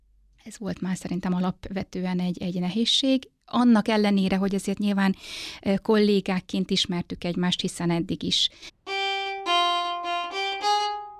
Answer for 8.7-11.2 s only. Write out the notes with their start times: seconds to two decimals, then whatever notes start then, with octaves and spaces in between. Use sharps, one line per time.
8.87 G4
9.46 F4
10.04 F4
10.32 G4
10.62 G#4